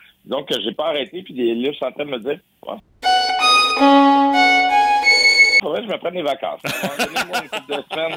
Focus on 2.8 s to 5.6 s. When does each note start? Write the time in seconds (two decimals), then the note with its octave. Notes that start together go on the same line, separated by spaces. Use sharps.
3.03 F#5
3.41 D#6
3.79 C#4
4.34 F#5
4.71 G#5
5.05 C#7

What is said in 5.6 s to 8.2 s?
faudrait que je me prenne des vacances. Donnez-moi une de